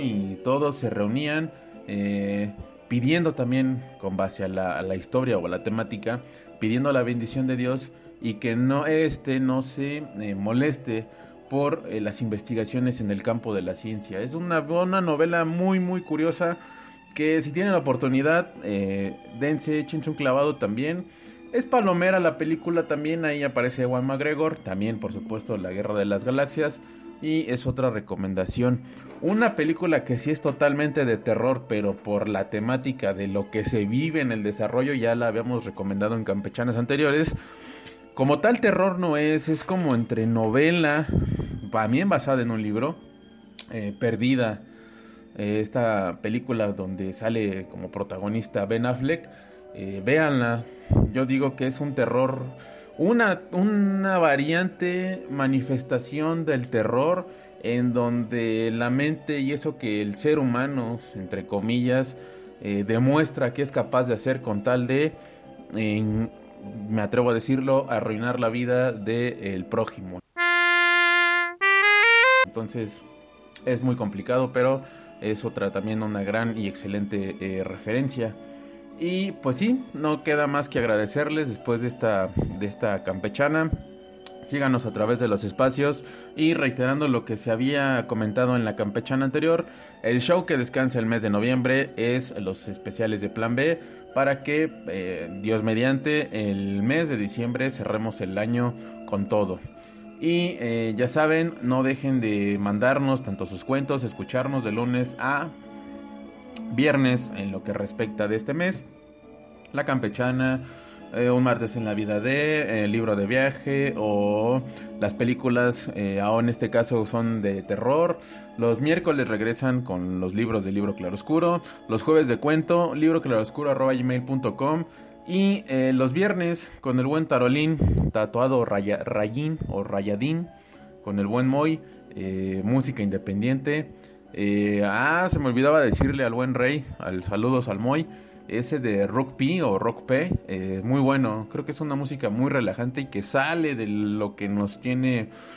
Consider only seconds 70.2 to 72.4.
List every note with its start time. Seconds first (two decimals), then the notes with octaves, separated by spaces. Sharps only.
70.39 F4
71.62 G4
71.83 G#4
72.04 A#4
72.24 C5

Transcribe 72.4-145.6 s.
Entonces es muy complicado, pero es otra también una gran y excelente eh, referencia. Y pues sí, no queda más que agradecerles después de esta, de esta campechana. Síganos a través de los espacios y reiterando lo que se había comentado en la campechana anterior, el show que descansa el mes de noviembre es los especiales de Plan B para que eh, Dios mediante el mes de diciembre cerremos el año con todo. Y eh, ya saben, no dejen de mandarnos tanto sus cuentos, escucharnos de lunes a viernes en lo que respecta de este mes. La campechana, eh, un martes en la vida de, el libro de viaje o las películas, eh, en este caso son de terror. Los miércoles regresan con los libros del libro claroscuro. Los jueves de cuento, libro gmail.com y eh, los viernes con el buen Tarolín, tatuado Rayín o Rayadín, con el buen Moy, eh, música independiente. Eh, ah, se me olvidaba decirle al buen Rey, al saludos al Moy, ese de Rock P o Rock P, muy bueno. Creo que es una música muy relajante y que sale de lo que nos tiene